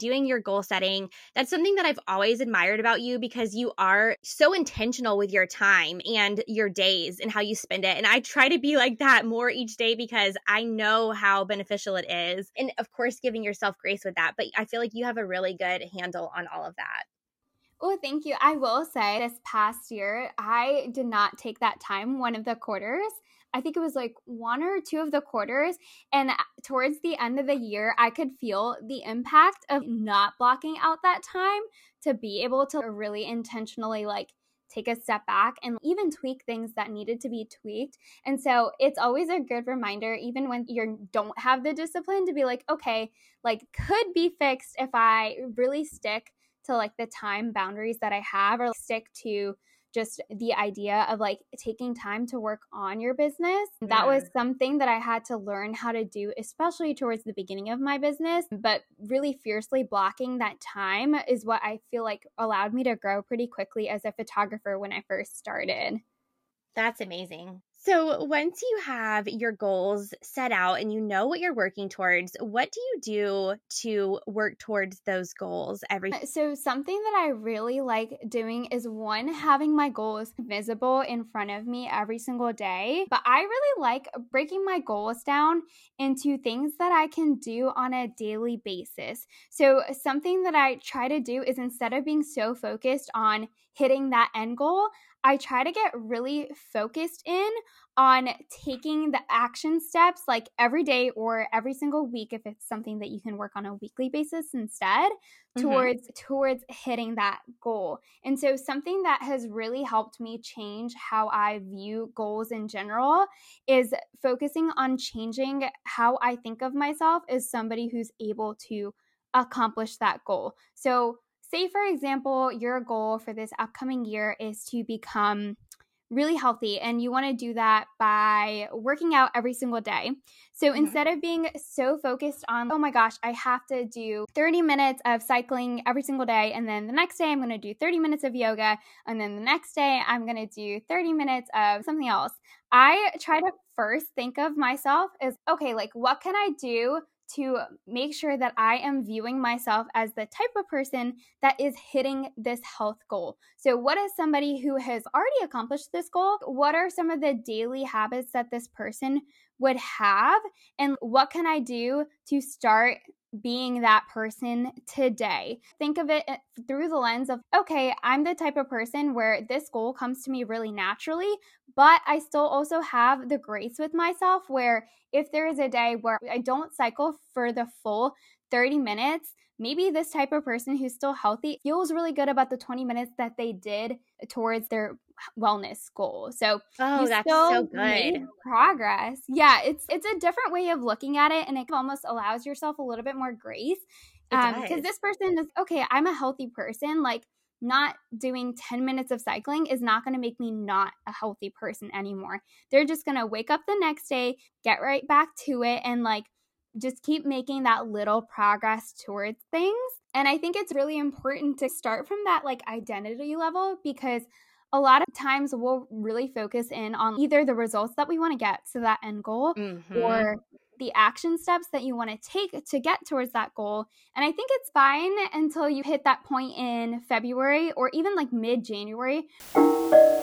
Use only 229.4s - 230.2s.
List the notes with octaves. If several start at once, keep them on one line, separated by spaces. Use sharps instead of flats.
D4 E4 G4 A#4 F#5 G5
D5 D#5 F#5